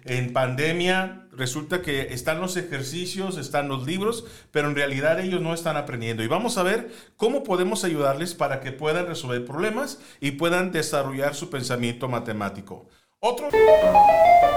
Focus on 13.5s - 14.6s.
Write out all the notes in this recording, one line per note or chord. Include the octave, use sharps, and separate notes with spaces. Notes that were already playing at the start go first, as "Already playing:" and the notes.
A4
D#5
F#2
G#5
E5
F5
D5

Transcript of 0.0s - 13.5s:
en pandemia resulta que están los ejercicios, están los libros, pero en realidad ellos no están aprendiendo. Y vamos a ver cómo podemos ayudarles para que puedan resolver problemas y puedan desarrollar su pensamiento matemático. Otro